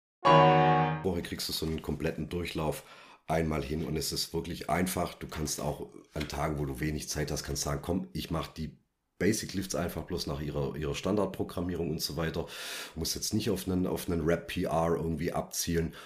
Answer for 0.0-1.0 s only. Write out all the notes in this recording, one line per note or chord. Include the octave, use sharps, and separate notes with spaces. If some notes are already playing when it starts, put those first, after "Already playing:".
E2 D#3 F#4 C#5 G#5 B5 C#6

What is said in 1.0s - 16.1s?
Woche, kriegst du so einen kompletten Durchlauf einmal hin und es ist wirklich einfach. Du kannst auch an Tagen, wo du wenig Zeit hast, kannst sagen, komm, ich mache die Basic Lifts einfach bloß nach ihrer, ihrer Standardprogrammierung und so weiter. Muss jetzt nicht auf einen, auf einen Rap-PR irgendwie abzielen